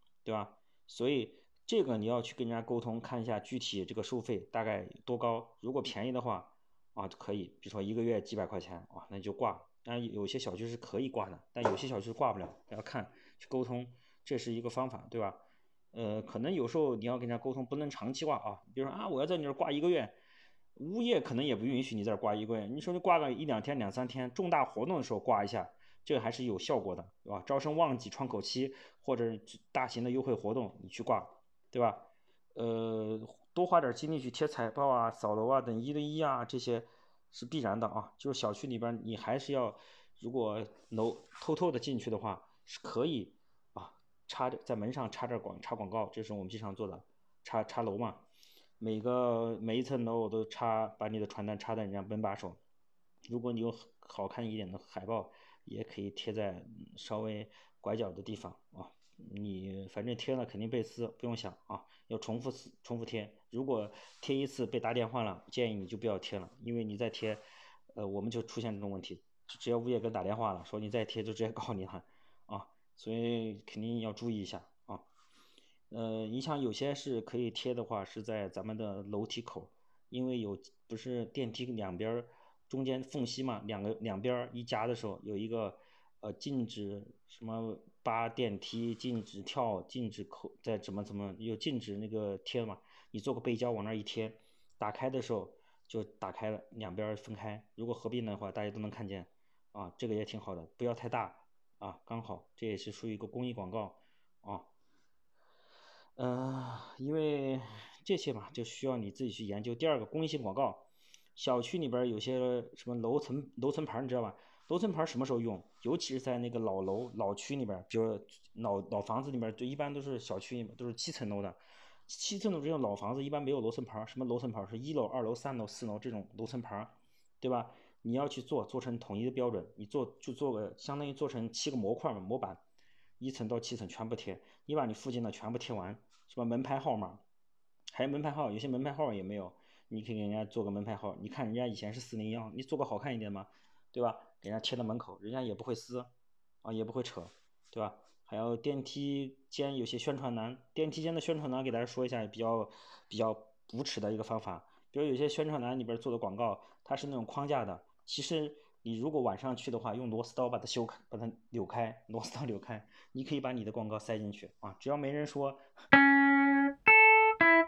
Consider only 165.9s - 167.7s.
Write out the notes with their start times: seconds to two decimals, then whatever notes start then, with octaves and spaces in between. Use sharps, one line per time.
165.93 C#4
166.88 A4
167.41 E4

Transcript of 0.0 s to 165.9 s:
对吧？所以这个你要去跟人家沟通，看一下具体这个收费大概多高，如果便宜的话啊，可以，比如说一个月几百块钱啊，那就挂。当然有些小区是可以挂的，但有些小区挂不了，要看去沟通。这是一个方法，对吧？呃，可能有时候你要跟人家沟通，不能长期挂啊。比如说啊，我要在你这儿挂一个月，物业可能也不允许你在这挂一个月。你说你挂个一两天、两三天，重大活动的时候挂一下，这个还是有效果的，对吧？招生旺季、窗口期或者大型的优惠活动，你去挂，对吧？呃，多花点精力去贴彩报啊、扫楼啊等一对一啊，这些是必然的啊。就是小区里边你还是要，如果楼偷偷的进去的话，是可以啊。插在门上插点广插广告，这是我们经常做的，插插楼嘛，每个每一层楼我都插，把你的传单插在人家门把手。如果你有好看一点的海报，也可以贴在稍微拐角的地方啊。你反正贴了肯定被撕，不用想啊，要重复撕重复贴。如果贴一次被打电话了，建议你就不要贴了，因为你再贴，呃，我们就出现这种问题，只要物业给打电话了，说你再贴就直接告你了啊。所以肯定要注意一下啊，呃，你像有些是可以贴的话，是在咱们的楼梯口，因为有不是电梯两边中间缝隙嘛，两个两边一夹的时候有一个呃禁止什么扒电梯、禁止跳、禁止扣，再怎么怎么又禁止那个贴嘛，你做个背胶往那一贴，打开的时候就打开了，两边分开，如果合并的话，大家都能看见啊，这个也挺好的，不要太大。啊，刚好这也是属于一个公益广告啊，嗯，因为这些嘛，就需要你自己去研究。第二个公益性广告，小区里边有些什么楼层楼层牌，你知道吧？楼层牌什么时候用？尤其是在那个老楼老区里边，比如老老房子里边，就一般都是小区里面都是七层楼的，七层楼这种老房子一般没有楼层牌，什么楼层牌是一楼、二楼、三楼、四楼这种楼层牌，对吧？你要去做，做成统一的标准，你做就做个相当于做成七个模块嘛，模板，一层到七层全部贴，你把你附近的全部贴完，是吧？门牌号码，还有门牌号，有些门牌号也没有，你可以给人家做个门牌号，你看人家以前是四零幺，你做个好看一点嘛，对吧？给人家贴到门口，人家也不会撕，啊，也不会扯，对吧？还有电梯间有些宣传栏，电梯间的宣传栏给大家说一下，比较比较无耻的一个方法，比如有些宣传栏里边做的广告，它是那种框架的。其实你如果晚上去的话，用螺丝刀把它修开，把它扭开，螺丝刀扭开，你可以把你的广告塞进去啊，只要没人说，